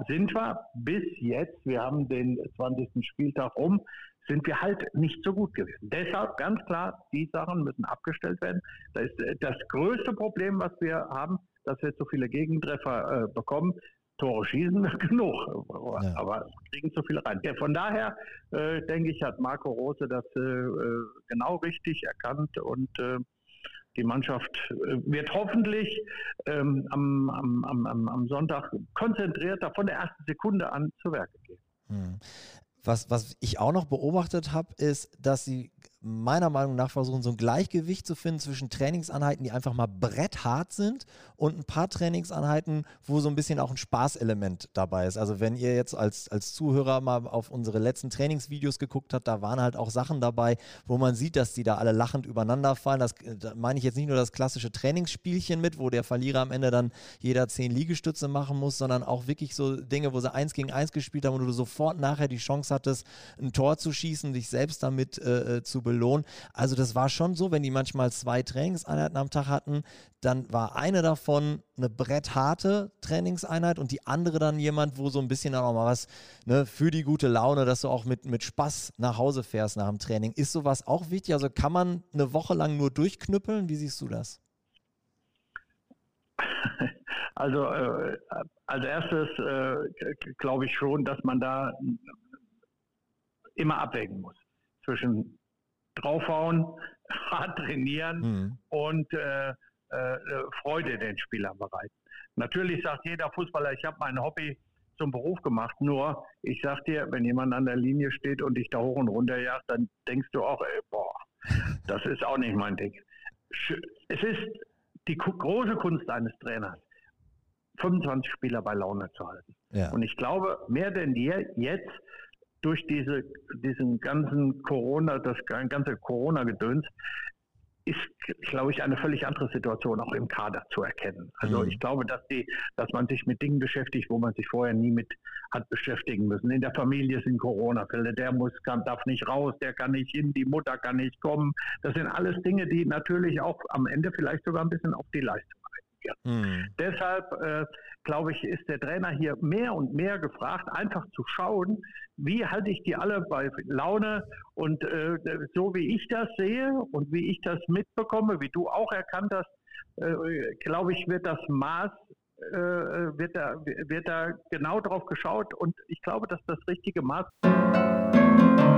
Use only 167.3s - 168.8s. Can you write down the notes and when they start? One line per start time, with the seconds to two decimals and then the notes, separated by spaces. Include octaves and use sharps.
167.43 F#2 A2 F3
167.73 E5 F#5
168.13 E2 A3 C#5
168.38 F3 C4
168.58 D3 D#3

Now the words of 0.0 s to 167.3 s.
sind wir bis jetzt, wir haben den 20. Spieltag rum, sind wir halt nicht so gut gewesen. Deshalb ganz klar, die Sachen müssen abgestellt werden. Das ist äh, das größte Problem, was wir haben, dass wir zu viele Gegentreffer äh, bekommen. Tore schießen genug, ja. aber kriegen zu viel rein. Ja, von daher äh, denke ich, hat Marco Rose das äh, äh genau richtig erkannt und äh, die Mannschaft wird hoffentlich ähm, am, am, am, am Sonntag konzentrierter von der ersten Sekunde an zu Werke gehen. Hm. Was, was ich auch noch beobachtet habe, ist, dass sie meiner Meinung nach versuchen, so ein Gleichgewicht zu finden zwischen Trainingsanheiten, die einfach mal bretthart sind und ein paar Trainingsanheiten, wo so ein bisschen auch ein Spaßelement dabei ist. Also wenn ihr jetzt als, als Zuhörer mal auf unsere letzten Trainingsvideos geguckt habt, da waren halt auch Sachen dabei, wo man sieht, dass die da alle lachend übereinander fallen. Das da meine ich jetzt nicht nur das klassische Trainingsspielchen mit, wo der Verlierer am Ende dann jeder zehn Liegestütze machen muss, sondern auch wirklich so Dinge, wo sie eins gegen eins gespielt haben und du sofort nachher die Chance hattest, ein Tor zu schießen, dich selbst damit äh, äh zu belohnen belohnen. Also das war schon so, wenn die manchmal zwei Trainingseinheiten am Tag hatten, dann war eine davon eine brettharte Trainingseinheit und die andere dann jemand, wo so ein bisschen auch mal was ne, für die gute Laune, dass du auch mit, mit Spaß nach Hause fährst nach dem Training. Ist sowas auch wichtig? Also kann man eine Woche lang nur durchknüppeln? Wie siehst du das? Also äh, als erstes äh, glaube ich schon, dass man da immer abwägen muss zwischen draufhauen, hart trainieren mhm. und äh, äh, Freude den Spielern bereiten. Natürlich sagt jeder Fußballer, ich habe mein Hobby, zum Beruf gemacht. Nur, ich sag dir, wenn jemand an der Linie steht und dich da hoch und runter jagt, dann denkst du auch, ey, boah, das ist auch nicht mein Ding. Es ist die große Kunst eines Trainers, 25 Spieler bei Laune zu halten. Ja. Und ich glaube, mehr denn je jetzt durch diese, diesen ganzen Corona, das ganze Corona-Gedöns, ist, glaube ich, eine völlig andere Situation auch im Kader zu erkennen. Also mhm. ich glaube, dass die, dass man sich mit Dingen beschäftigt, wo man sich vorher nie mit hat beschäftigen müssen. In der Familie sind Corona-Fälle, der muss, kann, darf nicht raus, der kann nicht hin, die Mutter kann nicht kommen. Das sind alles Dinge, die natürlich auch am Ende vielleicht sogar ein bisschen auf die Leistung reagieren. Mhm. Deshalb äh, glaube ich, ist der Trainer hier mehr und mehr gefragt, einfach zu schauen, wie halte ich die alle bei Laune und äh, so wie ich das sehe und wie ich das mitbekomme, wie du auch erkannt hast, äh, glaube ich, wird das Maß äh, wird da wird da genau drauf geschaut und ich glaube, dass das richtige Maß